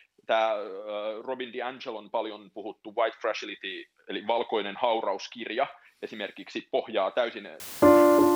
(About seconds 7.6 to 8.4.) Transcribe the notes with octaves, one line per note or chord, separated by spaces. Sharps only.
D4 F4
D4 F4